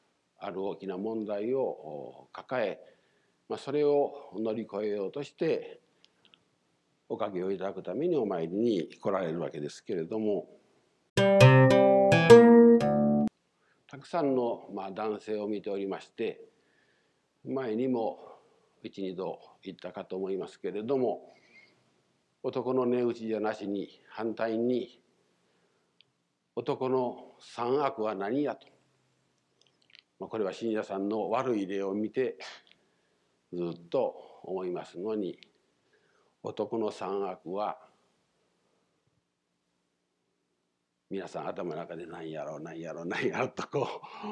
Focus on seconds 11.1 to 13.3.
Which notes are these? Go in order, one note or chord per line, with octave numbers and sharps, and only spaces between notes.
G3
C3
G3
E3
A#3
D2